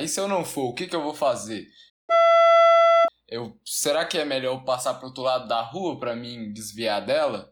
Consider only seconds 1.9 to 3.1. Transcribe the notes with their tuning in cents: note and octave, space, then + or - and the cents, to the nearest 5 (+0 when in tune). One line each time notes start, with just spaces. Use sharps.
E5 +30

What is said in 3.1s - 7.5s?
Eu, será que é melhor passar pro outro lado da rua para mim desviar dela?